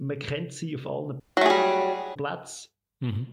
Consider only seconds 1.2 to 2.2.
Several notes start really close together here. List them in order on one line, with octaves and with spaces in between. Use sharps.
F#3 A3 G#4 G3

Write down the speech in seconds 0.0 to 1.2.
man kennt sie auf allen